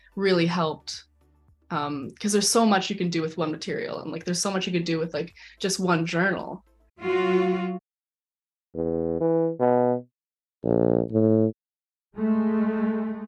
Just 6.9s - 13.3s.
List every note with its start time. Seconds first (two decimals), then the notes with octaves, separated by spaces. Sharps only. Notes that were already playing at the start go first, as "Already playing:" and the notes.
7.00 F#3 F4 F#4
8.75 E2
9.20 E3
9.60 B2
10.64 A#1
11.11 A2
12.16 G#3 A3